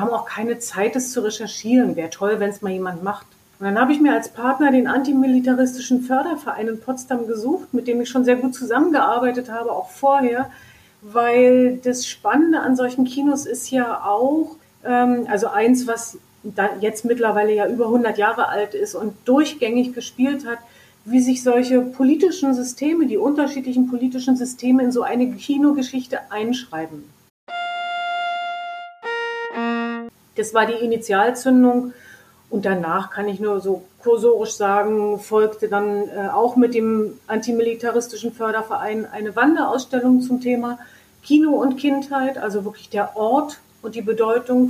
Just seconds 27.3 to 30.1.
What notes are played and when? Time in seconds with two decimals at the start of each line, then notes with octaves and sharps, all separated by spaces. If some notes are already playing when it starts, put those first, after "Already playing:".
27.50 F5
29.04 A#4
29.53 A#3